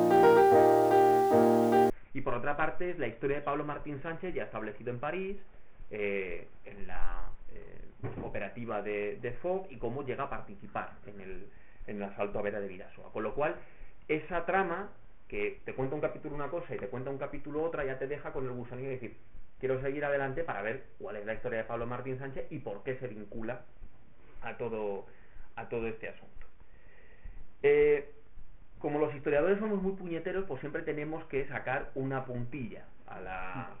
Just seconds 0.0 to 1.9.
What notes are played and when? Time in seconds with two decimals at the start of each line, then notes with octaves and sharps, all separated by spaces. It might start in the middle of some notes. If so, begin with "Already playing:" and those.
Already playing: A#2 F3 D#4
0.11 G4
0.23 A#4
0.37 G4
0.51 A#2 A#3 D#4
0.91 G4
1.31 A#2 A#3 D#4
1.72 G4